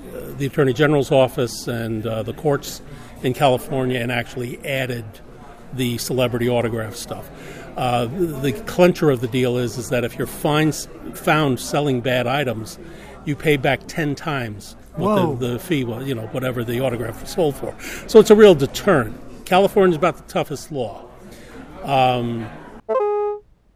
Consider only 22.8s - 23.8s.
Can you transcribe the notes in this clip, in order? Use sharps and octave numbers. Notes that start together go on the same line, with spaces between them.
A3
C5
G#4